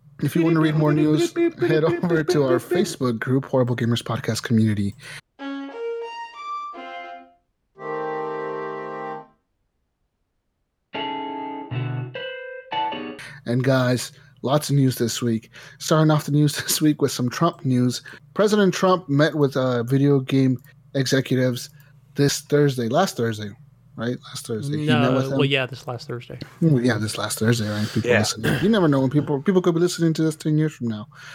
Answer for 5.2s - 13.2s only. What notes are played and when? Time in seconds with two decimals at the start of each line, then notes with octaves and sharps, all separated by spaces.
5.39 C#4
5.71 A#4
6.03 A#5
6.36 D6
6.74 C4 F4
7.78 D#3 A3 C4 G4
10.95 C#4 D#4 E4 G#4 A4
11.71 B2 D3 D#4 E4 F#4
12.15 B4 C5
12.72 E4 B4 D5 F#5 A5
12.92 B3 D#4 G4 G#4 C#5 D5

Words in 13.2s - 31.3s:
And guys, lots of news this week. Starting off the news this week with some Trump news. President Trump met with uh, video game executives this Thursday, last Thursday, right? Last Thursday. He met No, with them. well, yeah, this last Thursday. Well, yeah, this last Thursday, right? People Yeah. listening. You never know when people people could be listening to this ten years from now.